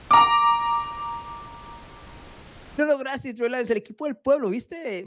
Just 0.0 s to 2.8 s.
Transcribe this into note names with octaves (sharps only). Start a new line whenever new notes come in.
A#5 D6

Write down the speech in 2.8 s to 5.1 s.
lo lograste, Detroit Lions, el equipo del pueblo, ¿viste,